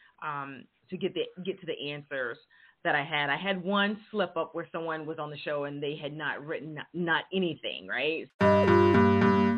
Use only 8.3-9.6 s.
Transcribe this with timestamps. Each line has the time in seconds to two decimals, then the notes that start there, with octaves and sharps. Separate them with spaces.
8.41 G2 D#5
8.64 G4
8.67 G2 F4
8.94 G2 A#3
9.21 G2
9.35 A#3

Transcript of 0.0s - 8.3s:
um, to get the get to the answers that I had. I had one slip up where someone was on the show and they had not written not, not anything, right?